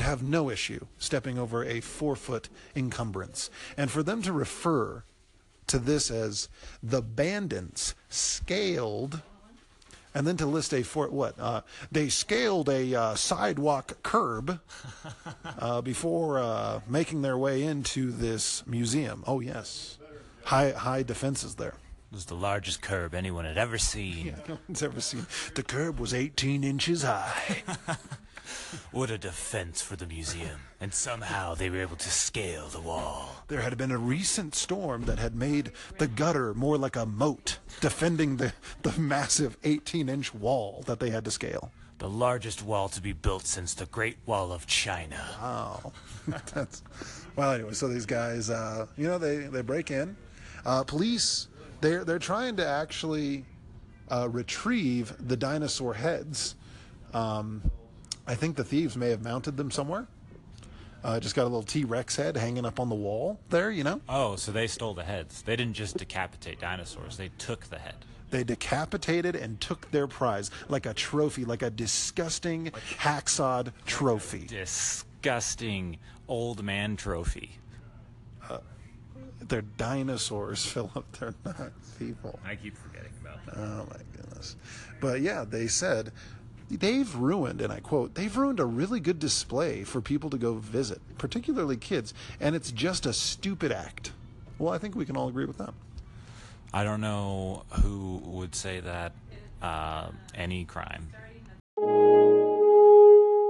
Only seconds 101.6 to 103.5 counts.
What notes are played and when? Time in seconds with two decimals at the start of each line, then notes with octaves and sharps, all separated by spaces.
101.78 A#2 G#3 D#4 G#4
102.57 G#4